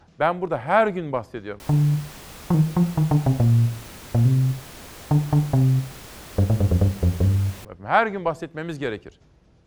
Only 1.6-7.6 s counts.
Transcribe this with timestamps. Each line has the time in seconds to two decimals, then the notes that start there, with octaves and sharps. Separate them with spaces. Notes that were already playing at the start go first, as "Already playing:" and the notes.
1.69 D3
2.50 F3
2.54 D#3
2.76 F3
2.97 D#3
3.11 D3
3.26 C3
3.40 A#2
4.15 A#2
4.25 C3
5.11 D3
5.33 D3
5.53 C3
6.38 G2
6.50 A2
6.60 G2
6.71 F2
6.81 G2
7.03 F2
7.20 F2
7.24 G2